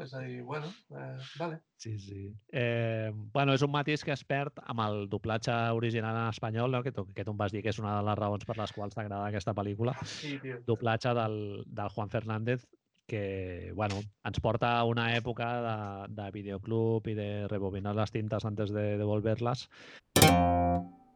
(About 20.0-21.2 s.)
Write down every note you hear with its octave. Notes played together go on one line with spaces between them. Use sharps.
D3
D#3
F2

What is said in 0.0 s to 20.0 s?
És a dir, bueno, eh, vale. Sí, sí. Eh, bueno, és un matís que es perd amb el doblatge original en espanyol, no? que, tu, que tu em vas dir que és una de les raons per les quals t'agrada aquesta pel·lícula. Sí, tio. Doblatge del, del Juan Fernández, que bueno, ens porta a una època de, de videoclub i de rebobinar les tintes antes de devolver-les